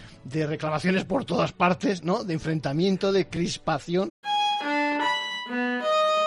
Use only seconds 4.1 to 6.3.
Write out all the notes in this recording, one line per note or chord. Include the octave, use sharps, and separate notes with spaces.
G#5
D4
B5
B3
D#5